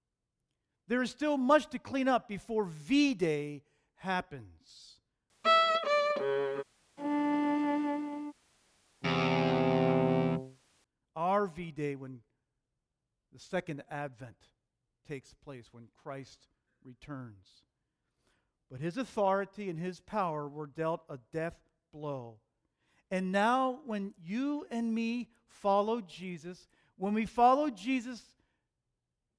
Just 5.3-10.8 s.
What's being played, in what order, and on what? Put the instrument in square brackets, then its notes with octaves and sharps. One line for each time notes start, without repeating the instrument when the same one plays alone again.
[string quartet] E5
D5
C#3
[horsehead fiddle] D4
[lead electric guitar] E2 [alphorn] C3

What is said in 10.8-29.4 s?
Our V Day, when the second advent takes place, when Christ returns. But his authority and his power were dealt a death blow and now, when you and me follow Jesus, when we follow Jesus